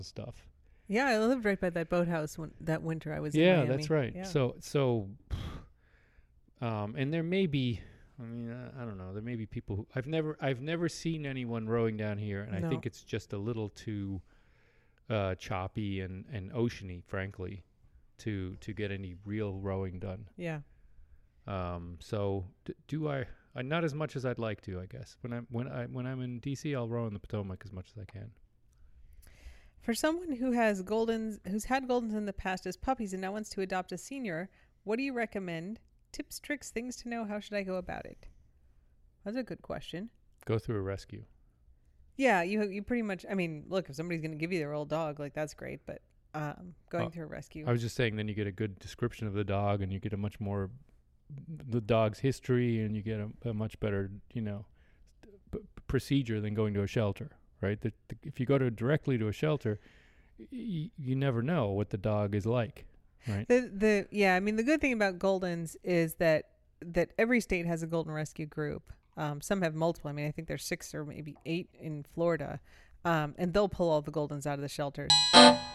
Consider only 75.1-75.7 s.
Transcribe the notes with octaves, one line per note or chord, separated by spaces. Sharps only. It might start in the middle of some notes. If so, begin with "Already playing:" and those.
Already playing: G#5 B5
F3 B3 D4